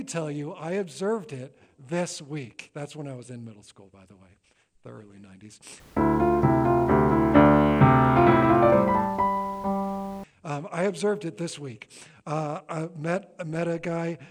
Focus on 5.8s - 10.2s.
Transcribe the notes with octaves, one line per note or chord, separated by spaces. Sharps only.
D2 E4
F4
C3 E4
F4
D2 G4
E4
D2 D4
C3
F4
A2 E4
E4
F4
D5
G3 C5
B5
A5
G3 B5
G3